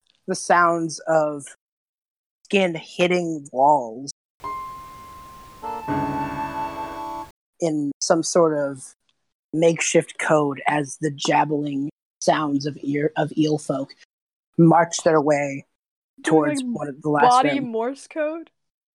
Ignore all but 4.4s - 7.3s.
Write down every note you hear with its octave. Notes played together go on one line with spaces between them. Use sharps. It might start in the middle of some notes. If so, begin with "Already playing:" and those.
C6
A#3 D4 A4 A5
G1 C#2 D4 E4 C#6